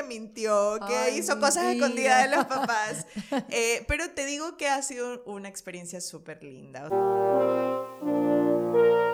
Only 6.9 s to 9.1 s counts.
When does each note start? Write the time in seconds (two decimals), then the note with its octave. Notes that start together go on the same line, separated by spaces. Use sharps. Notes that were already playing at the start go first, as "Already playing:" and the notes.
Already playing: A#2 G3
7.31 C4
8.02 A#2 F3 D4
8.73 A#4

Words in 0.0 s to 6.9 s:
mintió, que hizo cosas escondidas de los papás. Eh, pero te digo que ha sido una experiencia súper linda. O